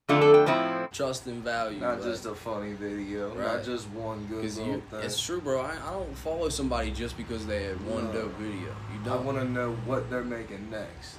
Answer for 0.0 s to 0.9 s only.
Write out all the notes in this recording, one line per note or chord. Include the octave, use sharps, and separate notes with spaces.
F2 D3 A3 D4 F4
A4
G5
A2 F3 C4 E4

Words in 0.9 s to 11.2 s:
trust and value. Not just a funny video, Right. not just one good little you, thing. it's true, bro. I, I don't follow somebody just because they had one No. dope video. You don't, want to know what they're making next.